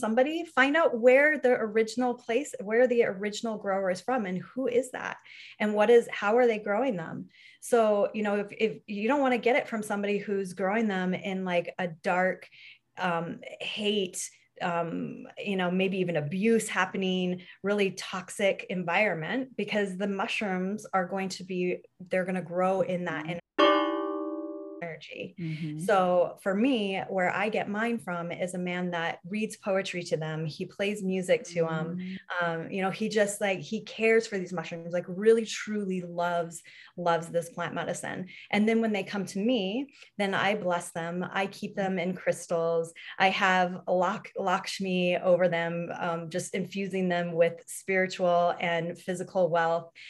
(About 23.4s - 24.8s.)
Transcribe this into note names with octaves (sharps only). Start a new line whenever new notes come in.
D#4 E4 G4 D5 C#6 D6